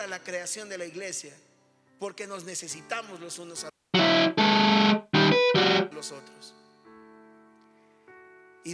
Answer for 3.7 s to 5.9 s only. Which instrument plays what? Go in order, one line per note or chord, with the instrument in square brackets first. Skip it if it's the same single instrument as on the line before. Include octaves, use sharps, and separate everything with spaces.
[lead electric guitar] F#3 E4
G#3 A4
D#3 G3
B4
G3 F#4